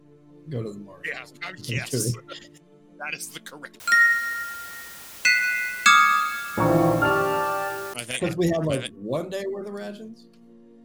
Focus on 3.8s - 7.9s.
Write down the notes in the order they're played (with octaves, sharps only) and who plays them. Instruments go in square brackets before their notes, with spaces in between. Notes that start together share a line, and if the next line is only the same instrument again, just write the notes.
[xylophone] F6 A#6
F#6 B6 C7 D#7 E7
D6 D#6 F6 G#6 C#7 E7
[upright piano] A#1 C5 C#6 [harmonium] A#2 D#3 E3
[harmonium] G4 D5 A5 [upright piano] F6 F7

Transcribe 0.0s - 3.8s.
go to the market. Yeah, uh, yes. that is the correct.